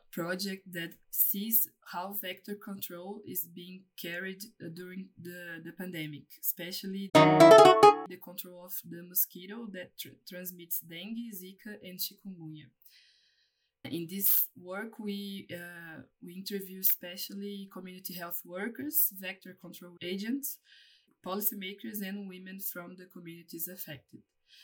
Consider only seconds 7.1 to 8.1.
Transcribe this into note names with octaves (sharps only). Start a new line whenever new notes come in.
F#2 D#3 F#3 D#4
E4
A4
G#4
F#4
G#4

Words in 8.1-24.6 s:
the control of the mosquito that tr- transmits dengue, Zika, and chikungunya. In this work, we uh, we interview especially community health workers, vector control agents, policymakers, and women from the communities affected.